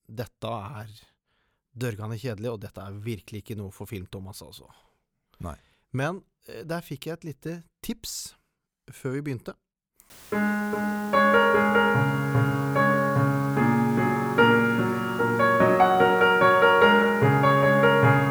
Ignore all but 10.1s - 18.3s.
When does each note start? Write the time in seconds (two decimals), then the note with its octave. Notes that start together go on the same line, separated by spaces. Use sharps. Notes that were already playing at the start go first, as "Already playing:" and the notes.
10.32 G#3
10.73 G#3
11.13 G#3 C#5
11.33 A#4
11.54 G#3 G#4
11.75 A#4
11.95 C#3
12.35 C#3
12.75 G#3 C#5
13.16 C#3
13.57 A#2 G#4
13.97 F#3 G#4
14.38 A#2 A#4
14.78 F#3
15.19 A#2 A#4
15.39 C#5
15.60 F#3 D#5
15.80 F#5
16.00 F#3 A#4
16.21 A#4
16.41 F#3 C#5
16.62 A#4
16.81 G#3 A#4
17.02 A#4
17.22 C#3 G#4
17.43 C#5
17.63 G#3 C#5
17.83 A#4
18.03 C#3 G#4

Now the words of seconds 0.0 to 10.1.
dette er dørgende kjedelig, og dette er virkelig ikke noe for Film-Thomas, altså. Nei. Men eh, der fikk jeg et lite tips før vi begynte.